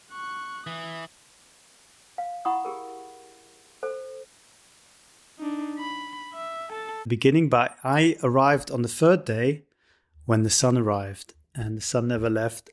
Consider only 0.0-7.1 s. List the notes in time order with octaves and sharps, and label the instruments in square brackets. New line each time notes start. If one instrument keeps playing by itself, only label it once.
[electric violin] C#6 F#6
[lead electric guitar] E3 [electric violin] D#6
[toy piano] F5
E4 F#5 B5 C#6 D#6
G4 G#4 A#4
A4 C5
[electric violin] D4 D#4
B5
E5
A4 A5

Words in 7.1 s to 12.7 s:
beginning, but I arrived on the third day when the sun arrived, and the sun never left,